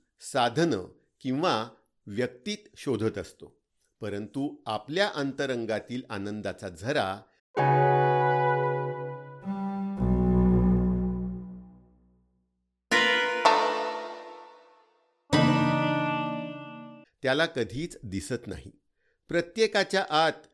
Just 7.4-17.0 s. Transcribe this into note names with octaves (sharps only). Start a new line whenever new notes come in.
C#3 D#4 F#4 G#4 B4 F#5 G#5
G3
B1
F4 A#4 B4
A3 D4 D#4
C#3 E3 A#3 D4 D#4 B5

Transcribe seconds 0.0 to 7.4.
साधनं किंवा व्यक्तीत शोधत असतो. परंतु आपल्या अंतरंगातील आनंदाचा झरा